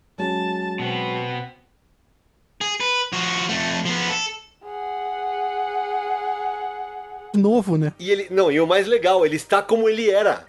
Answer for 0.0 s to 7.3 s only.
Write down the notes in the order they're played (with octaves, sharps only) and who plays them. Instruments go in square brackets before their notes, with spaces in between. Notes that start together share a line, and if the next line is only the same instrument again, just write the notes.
[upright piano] F#3 G#3 C#4 [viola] A5
[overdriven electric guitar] B2 B3 [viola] C4
[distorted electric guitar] G#4
B4
F3 F#4
F2 A3
F3 B3
A4
[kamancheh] G#4 F#5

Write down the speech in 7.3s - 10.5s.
novo, né? E ele, não, e o mais legal, ele está como ele era.